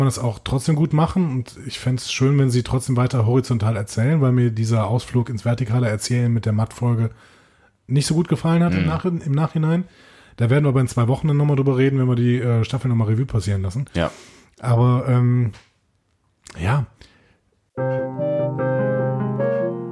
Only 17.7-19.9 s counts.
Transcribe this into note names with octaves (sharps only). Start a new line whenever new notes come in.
C3 C5
C3
D#3 D5
C3
C3 C5
G#3
C3
G#3
A#3 C#5
F3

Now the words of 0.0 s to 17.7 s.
man das auch trotzdem gut machen. Und ich fände es schön, wenn sie trotzdem weiter horizontal erzählen, weil mir dieser Ausflug ins vertikale Erzählen mit der Matt-Folge nicht so gut gefallen hat mhm. im, Nach im, Nachhinein. Da werden wir aber in zwei Wochen dann nochmal drüber reden, wenn wir die äh, Staffel nochmal Revue passieren lassen. Ja. Aber ähm, ja,